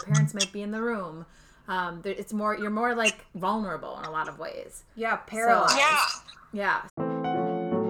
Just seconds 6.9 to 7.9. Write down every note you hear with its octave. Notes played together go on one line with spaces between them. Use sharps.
E3 A3 C4
F#5
F3 A3 C#4 F4
A2 F#3 A3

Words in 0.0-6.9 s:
parents might be in the room. Um, it's more you're more like vulnerable in a lot of ways. Yeah, paralyzed. Yeah. Yeah,